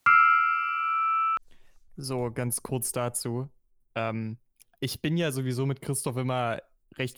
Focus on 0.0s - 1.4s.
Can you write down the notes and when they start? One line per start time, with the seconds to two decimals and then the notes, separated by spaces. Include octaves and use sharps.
0.06 D6 E6 F6 C7 D7